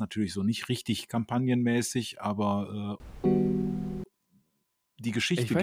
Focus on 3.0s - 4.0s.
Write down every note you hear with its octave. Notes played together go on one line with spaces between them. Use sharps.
D#3 G3 B3 F#4